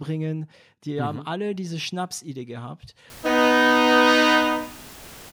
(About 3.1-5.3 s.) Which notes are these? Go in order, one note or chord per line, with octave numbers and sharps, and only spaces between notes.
B3 D#4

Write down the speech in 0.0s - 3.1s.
bringen. Die mhm. haben alle diese Schnapsidee gehabt